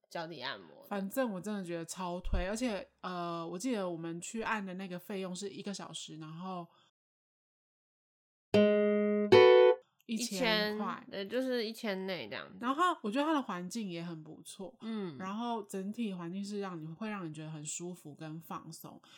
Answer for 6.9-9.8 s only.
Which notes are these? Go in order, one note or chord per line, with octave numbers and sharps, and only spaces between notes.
G#3
F#4 A4 B4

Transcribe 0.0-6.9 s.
脚底按摩，反正我真的觉得超推，而且呃，我记得我们去按的那个费用是一个小时，然后